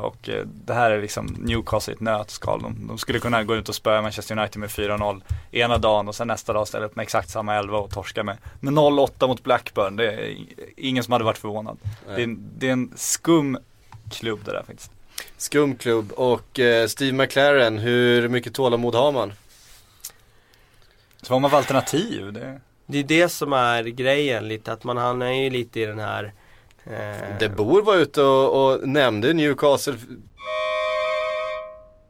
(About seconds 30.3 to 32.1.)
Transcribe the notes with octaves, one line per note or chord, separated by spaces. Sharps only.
C5 D#5 C#6 D6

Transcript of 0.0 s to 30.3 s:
Och eh, det här är liksom Newcastle i ett nötskal. De, de skulle kunna gå ut och spöa Manchester United med 4-0 ena dagen och sen nästa dag ställa upp med exakt samma elva och torska med, med 0-8 mot Blackburn. Det är ingen som hade varit förvånad. Det är, en, det är en skum klubb det där faktiskt. Skum klubb och eh, Steve McLaren, hur mycket tålamod har man? Så har man för alternativ? Det, det är det som är grejen lite. Att man hamnar ju lite i den här eh, De Boer var ute och, och nämnde Newcastle,